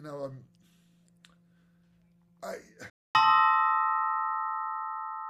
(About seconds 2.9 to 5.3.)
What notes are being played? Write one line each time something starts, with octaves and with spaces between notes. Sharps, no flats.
A5 C6 D#6 E6 A#6